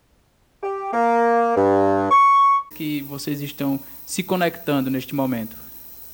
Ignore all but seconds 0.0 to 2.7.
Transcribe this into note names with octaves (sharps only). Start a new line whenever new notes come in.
G4
A#3
G2
C#6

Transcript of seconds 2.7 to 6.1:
que vocês estão se conectando neste momento?